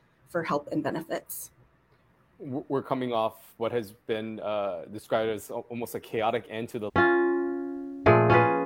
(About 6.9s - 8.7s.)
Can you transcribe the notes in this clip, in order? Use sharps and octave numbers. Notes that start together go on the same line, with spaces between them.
C#4 F4
A#2 F3 A3 G#4
C#4 F4 G#4 B4